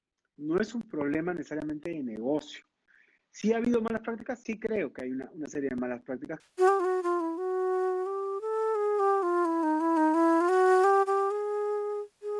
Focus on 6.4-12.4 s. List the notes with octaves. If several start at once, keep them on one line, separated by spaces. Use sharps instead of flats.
F#4
G4
F4
F#4
F4
E4
F#4
G4
A4
G#4
G4
F4
E4
D#4
E4
D#4
E4
F4
F#4
G4
G4
G#4
G#4